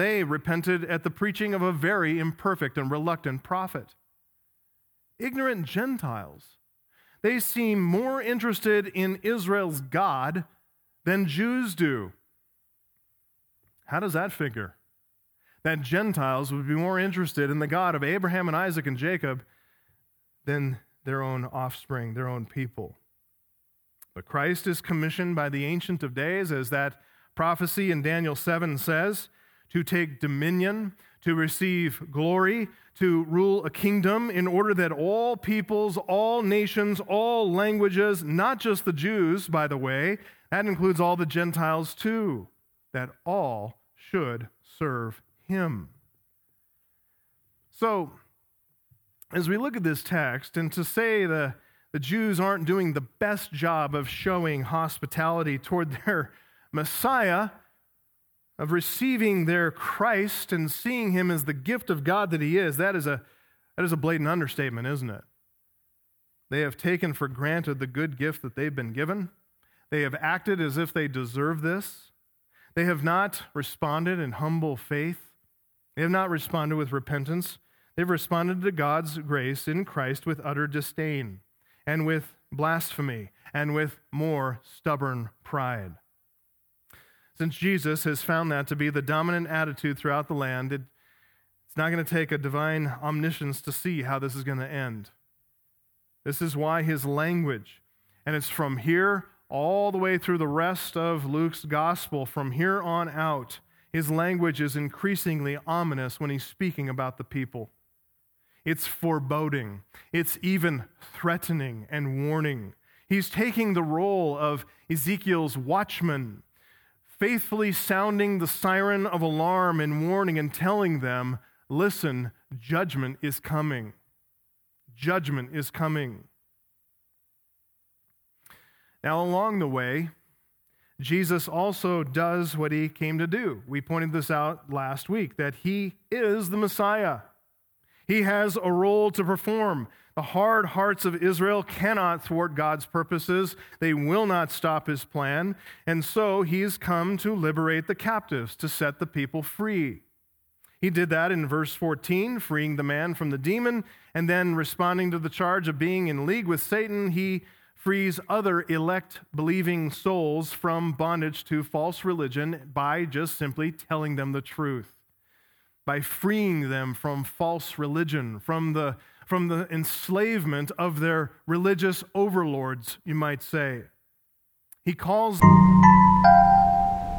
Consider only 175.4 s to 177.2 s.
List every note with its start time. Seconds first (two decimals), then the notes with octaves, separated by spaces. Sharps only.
175.41 G2 D#3 F#3 A#5 C6
175.83 A5 B5
176.24 F5 G5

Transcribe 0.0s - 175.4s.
they repented at the preaching of a very imperfect and reluctant prophet. Ignorant Gentiles, they seem more interested in Israel's God than Jews do. How does that figure? that Gentiles would be more interested in the God of Abraham and Isaac and Jacob than their own offspring, their own people. But Christ is commissioned by the Ancient of Days, as that prophecy in Daniel 7 says, to take dominion, to receive glory, to rule a kingdom, in order that all peoples, all nations, all languages, not just the Jews, by the way, that includes all the Gentiles too, that all should serve him. So, as we look at this text, and to say the, the Jews aren't doing the best job of showing hospitality toward their Messiah, of receiving their Christ and seeing him as the gift of God that he is, that is a, that is a blatant understatement, isn't it? They have taken for granted the good gift that they've been given. They have acted as if they deserve this. They have not responded in humble faith. They have not responded with repentance. They've responded to God's grace in Christ with utter disdain and with blasphemy and with more stubborn pride. Since Jesus has found that to be the dominant attitude throughout the land, it, it's not going to take a divine omniscience to see how this is going to end. This is why his language, and it's from here all the way through the rest of Luke's gospel, from here on out, his language is increasingly ominous when he's speaking about the people. It's foreboding, it's even threatening and warning. He's taking the role of Ezekiel's watchman, faithfully sounding the siren of alarm and warning and telling them, listen, judgment is coming. Judgment is coming. Now, along the way, Jesus also does what he came to do. We pointed this out last week that he is the Messiah. He has a role to perform. The hard hearts of Israel cannot thwart God's purposes. They will not stop his plan. And so he's come to liberate the captives, to set the people free. He did that in verse 14, freeing the man from the demon, and then responding to the charge of being in league with Satan, he frees other elect believing souls from bondage to false religion by just simply telling them the truth, by freeing them from false religion, from the, from the enslavement of their religious overlords, you might say. He calls